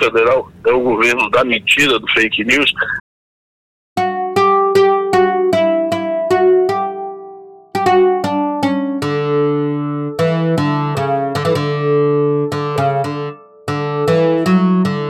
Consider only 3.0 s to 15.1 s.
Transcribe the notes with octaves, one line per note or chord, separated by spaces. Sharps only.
F#4
G4
G4
F#4
E4
E4
F#4
G4
G4
F#4
D4
C#4
D3
E3
D3
C#3
D3
E3
D3
D3
C#3
D3
D3
E3
F#3
D3